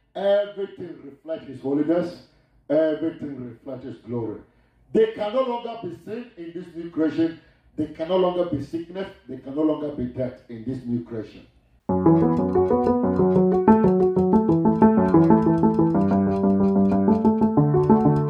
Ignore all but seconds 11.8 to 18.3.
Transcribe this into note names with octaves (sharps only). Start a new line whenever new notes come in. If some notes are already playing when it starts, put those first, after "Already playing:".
F#2
E3
B3
F#2
F#4
B3
B3
F#2
F#3
F#3
F#4
A3
F#3
F#4
F#3
A3
E3
A3
A3
F#2
E3
A3
E3
A3
E3
G2
G2
G3
G2
G3
G2
G2
A3
A3
A3
D3
F#4
A3
D3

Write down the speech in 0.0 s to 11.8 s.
everything reflects His holiness, everything reflects His glory. They can no longer be sin in this new creation. They can no longer be sickness. They can no longer be death in this new creation.